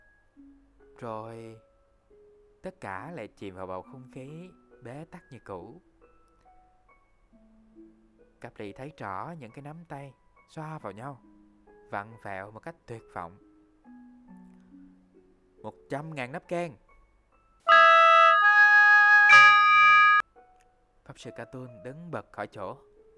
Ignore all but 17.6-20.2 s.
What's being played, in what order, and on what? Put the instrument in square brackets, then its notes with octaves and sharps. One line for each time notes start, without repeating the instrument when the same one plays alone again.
[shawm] E5 [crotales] D#6 G#6
[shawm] G#5
[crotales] D#6 G#6 D7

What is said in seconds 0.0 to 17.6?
Rồi, Tất cả lại chìm vào bầu không khí bế tắc như cũ. Cặp lì thấy rõ những cái nắm tay xoa vào nhau. Vặn vẹo một cách tuyệt vọng. Một trăm ngàn nắp can.